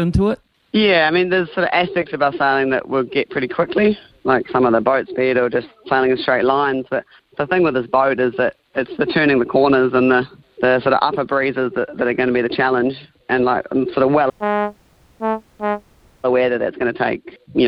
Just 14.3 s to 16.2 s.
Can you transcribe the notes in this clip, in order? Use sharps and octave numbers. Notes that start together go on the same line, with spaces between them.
G#3
A3
G#3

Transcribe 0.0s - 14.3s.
into it? Yeah, I mean, there's sort of aspects of our sailing that we'll get pretty quickly, like some of the boat speed or just sailing in straight lines. But the thing with this boat is that it's the turning the corners and the, the sort of upper breezes that, that are going to be the challenge. And like I'm sort of well